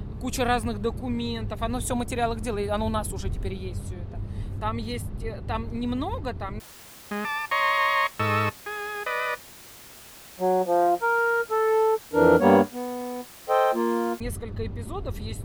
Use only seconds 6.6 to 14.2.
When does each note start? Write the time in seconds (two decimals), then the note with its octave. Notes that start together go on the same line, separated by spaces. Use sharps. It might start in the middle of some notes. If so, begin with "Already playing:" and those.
7.11 G#3
7.25 A5 D6
7.51 C#5 D#5 A#5 C6 C#6
8.20 G#2 A4 D#5 C#6 E6
8.66 G#4
9.06 B4 D5 D#5
10.40 F#3
10.66 F3
11.02 A#4
11.51 A4
12.13 F2 E3 D4 A#4
12.40 G2 G3 A#3 B3 C#5
12.73 B3
13.49 A4 C5 D#5 G5
13.74 A#3 F4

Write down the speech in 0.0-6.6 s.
куча разных документов, оно все в материалах дела, и оно у нас уже теперь есть все это. Там есть, э, там немного, там